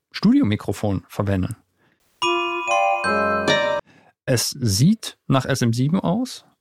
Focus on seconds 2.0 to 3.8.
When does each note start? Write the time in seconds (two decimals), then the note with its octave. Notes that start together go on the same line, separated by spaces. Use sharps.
2.22 F4 B5 D6 D#7
2.68 D5 F5 G5 C6 D#7
3.04 F#2 G#3 C6 E6 G6
3.48 D5 D#5 A#5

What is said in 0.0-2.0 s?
Studiomikrofon verwenden.